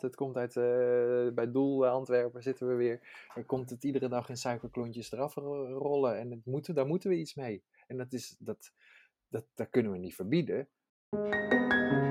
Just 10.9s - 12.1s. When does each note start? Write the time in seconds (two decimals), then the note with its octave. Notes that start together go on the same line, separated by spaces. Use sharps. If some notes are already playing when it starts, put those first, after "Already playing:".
11.13 G#3
11.33 A#6
11.51 B3 A#6
11.71 G#6
11.90 C#3